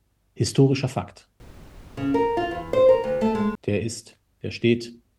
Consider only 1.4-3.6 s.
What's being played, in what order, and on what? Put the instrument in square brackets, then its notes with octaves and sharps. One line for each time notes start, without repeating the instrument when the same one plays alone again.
[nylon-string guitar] C#3
A#4
F4
E2
C5
A#4
D2
A3
G#3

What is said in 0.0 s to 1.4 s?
historischer Fakt.